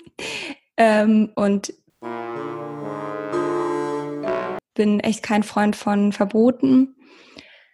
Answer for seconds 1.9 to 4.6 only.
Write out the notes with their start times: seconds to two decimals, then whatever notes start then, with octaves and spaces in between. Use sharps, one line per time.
2.03 A#2 E4
2.36 D3
2.82 G#2
3.33 D3 F4 A4
4.23 B1 G3 F#4 E5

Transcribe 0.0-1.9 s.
ähm, und